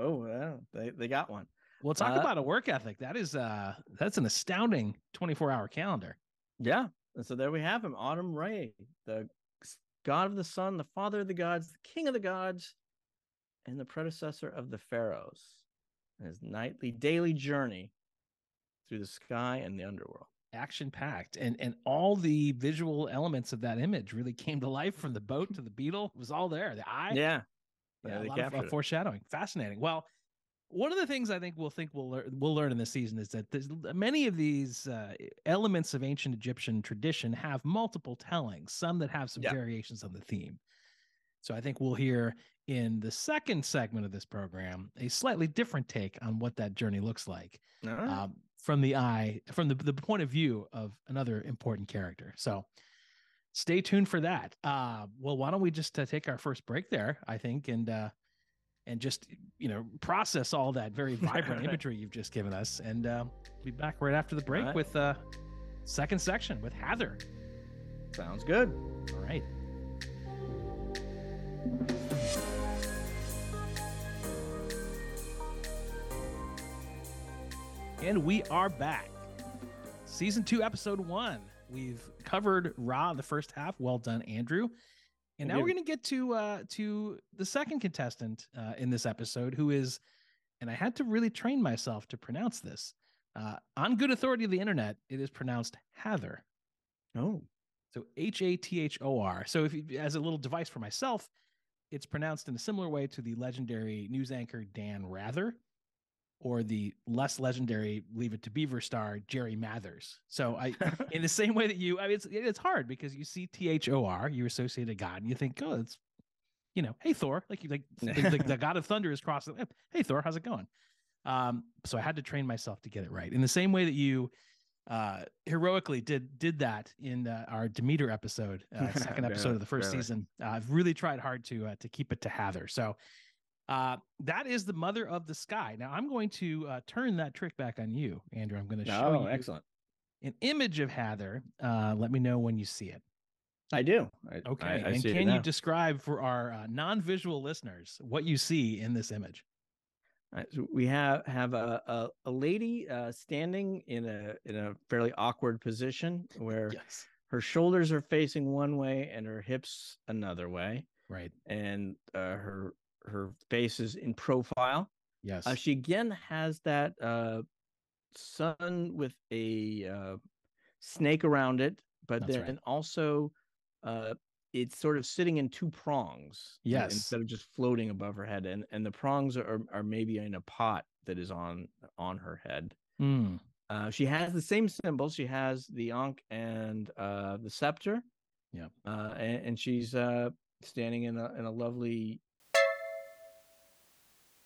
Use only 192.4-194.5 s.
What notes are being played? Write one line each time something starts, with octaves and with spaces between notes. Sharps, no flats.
C#5 E5 A6 C7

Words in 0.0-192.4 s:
Oh, yeah, they, they got one. Well, talk Uh, about a work ethic. That is uh that's an astounding 24 hour calendar. Yeah. And so there we have him, Atum Re, the god of the sun, the father of the gods, the king of the gods, and the predecessor of the pharaohs. His nightly, daily journey through the sky and the underworld. Action packed. And and all the visual elements of that image really came to life from the boat to the beetle. It was all there. The eye. yeah. Yeah, Yeah, a lot of uh, foreshadowing. Fascinating. Well, one of the things I think we'll think we'll learn, we'll learn in this season is that there's many of these uh, elements of ancient Egyptian tradition have multiple tellings, some that have some Yeah. variations on the theme. So I think we'll hear in the second segment of this program a slightly different take on what that journey looks like right. um, from the eye, from the, the point of view of another important character. So stay tuned for that. Uh, well, why don't we just uh, take our first break there, I think, and uh, and just you know process all that very vibrant imagery you've just given us, and um, we'll be back right after the break right. with uh, second section with Hathor. Sounds good. All right. And we are back. Season two, episode one. We've covered Ra the first half. Well done, Andrew. And now we're going to get to uh, to the second contestant uh, in this episode, who is, and I had to really train myself to pronounce this. Uh, on good authority of the internet, it is pronounced Heather. Oh, So H A T H O R. So if you, as a little device for myself, it's pronounced in a similar way to the legendary news anchor Dan Rather or the less legendary Leave It to Beaver star Jerry Mathers. So I, in the same way that you, I mean, it's it's hard because you see T H O R, you associate a god, and you think, oh, it's, you know, hey Thor, like you like, like the god of thunder is crossing. Hey Thor, how's it going? Um, so I had to train myself to get it right. In the same way that you uh heroically did did that in uh, our Demeter episode, uh, second episode of the first really. season. Uh, I've really tried hard to uh, to keep it to Hather. So uh, that is the mother of the sky. Now I'm going to uh, turn that trick back on you, Andrew. I'm going to show oh, you excellent. an image of Hather. Uh, let me know when you see it. I do. I, okay. I, I and can you describe for our uh, non-visual listeners what you see in this image? Right, so we have have a a, a lady uh, standing in a in a fairly awkward position where yes. her shoulders are facing one way and her hips another way. Right. And uh, her her face is in profile. Yes. Uh, she again has that uh, sun with a uh, snake around it, but That's then right. also uh, it's sort of sitting in two prongs. Yes. Instead of just floating above her head. And and the prongs are are maybe in a pot that is on on her head. Mm. Uh, she has the same symbols. She has the Ankh and uh, the scepter. Yeah. Uh, and, and she's uh, standing in a in a lovely